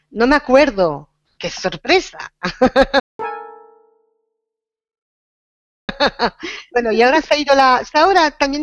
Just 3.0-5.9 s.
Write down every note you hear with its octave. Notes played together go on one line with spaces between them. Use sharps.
A4 A#4 G#5